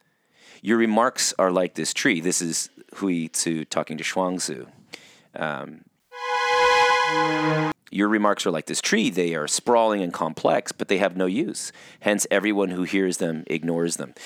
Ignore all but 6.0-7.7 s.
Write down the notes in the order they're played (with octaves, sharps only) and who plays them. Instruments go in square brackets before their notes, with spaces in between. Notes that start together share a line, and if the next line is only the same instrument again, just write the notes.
[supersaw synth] B4 G#5 C6
D#3